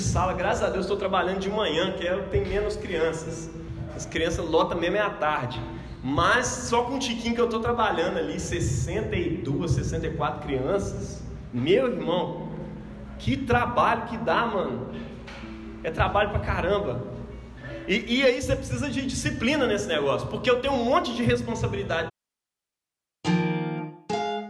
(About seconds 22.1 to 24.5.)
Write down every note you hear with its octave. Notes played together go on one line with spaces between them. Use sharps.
D#3 F3 A#3
G#3 F5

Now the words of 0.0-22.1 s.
sala. Graças a Deus estou trabalhando de manhã, que é, tem menos crianças. As crianças lotam mesmo é à tarde. Mas só com o tiquinho que eu estou trabalhando ali, 62, 64 crianças. Meu irmão, que trabalho que dá, mano. É trabalho pra caramba. E, e aí você precisa de disciplina nesse negócio, porque eu tenho um monte de responsabilidade